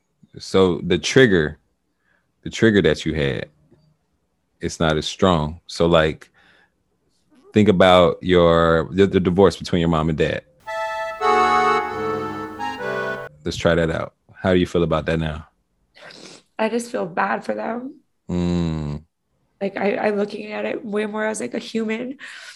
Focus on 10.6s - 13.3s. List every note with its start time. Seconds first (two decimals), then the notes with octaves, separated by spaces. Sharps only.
10.67 E5 A5
11.21 D#2 F#4 G#4 A4 F#5 E6
11.88 D2 G#2 A4
12.59 C4 G#5 A#5
12.79 C3 G3 A3 B4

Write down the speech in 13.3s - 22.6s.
Let's try that out. How do you feel about that now? I just feel bad for them. Mm like I, I looking at it way more as like a human